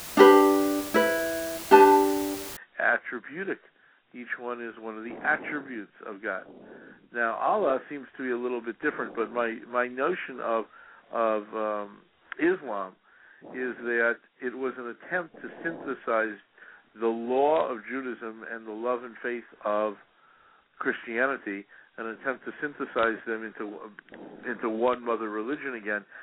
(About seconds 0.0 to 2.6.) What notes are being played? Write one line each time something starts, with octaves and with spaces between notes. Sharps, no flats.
D4 G4 B4
E4 B4
D4 G4 B4 A5